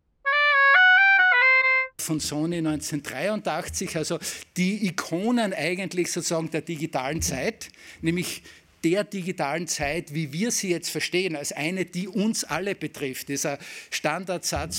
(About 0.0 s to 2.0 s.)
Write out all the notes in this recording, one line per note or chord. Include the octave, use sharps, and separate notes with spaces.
C#5
D5
C#5
F#5
G5
F#5
B4
C5
C5